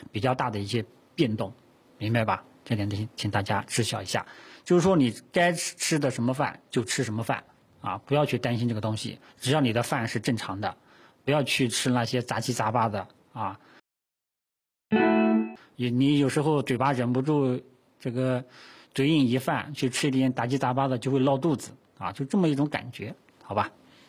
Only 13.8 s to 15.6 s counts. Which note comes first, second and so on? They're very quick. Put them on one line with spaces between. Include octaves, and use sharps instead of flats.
A3 F#4 E4